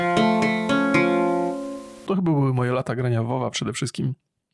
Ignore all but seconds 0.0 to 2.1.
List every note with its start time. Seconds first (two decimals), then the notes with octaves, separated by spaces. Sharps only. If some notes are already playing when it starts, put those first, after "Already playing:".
Already playing: F3 F4
0.17 A3
0.42 A3
0.69 C#4
0.94 F3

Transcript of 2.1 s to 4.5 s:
To chyba były moje lata grania w WoWa przede wszystkim.